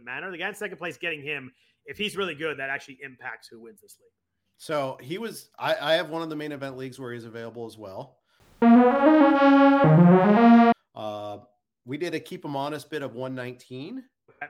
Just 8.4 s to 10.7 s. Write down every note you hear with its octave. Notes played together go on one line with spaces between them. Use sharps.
A#3
B3
C#4
D#4
C#4
C#4
D#3
F3
F#3
G#3
A#3